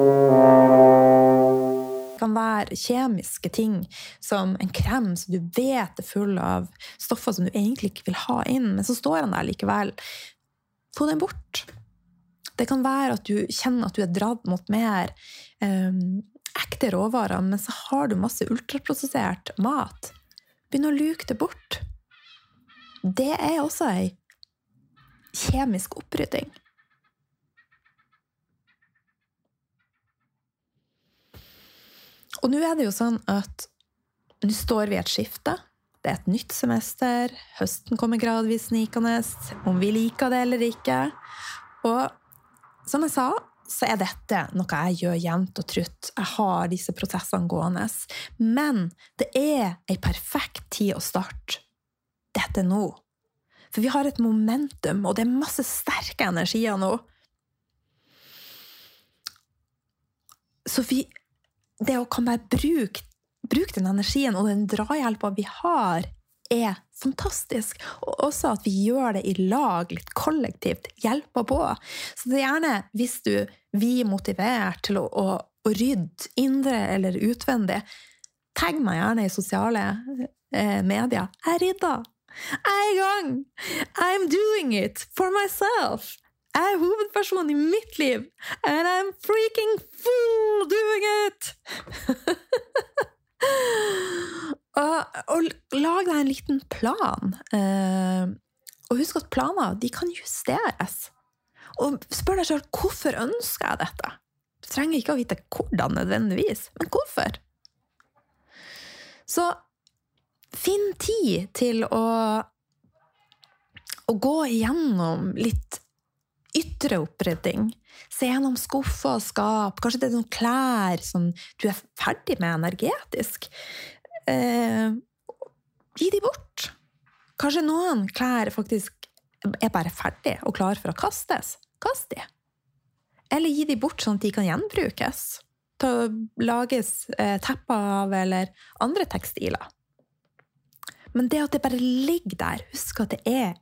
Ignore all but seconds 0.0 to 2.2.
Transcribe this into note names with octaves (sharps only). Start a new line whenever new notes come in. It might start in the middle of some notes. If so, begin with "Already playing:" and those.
Already playing: C#3
C3
C3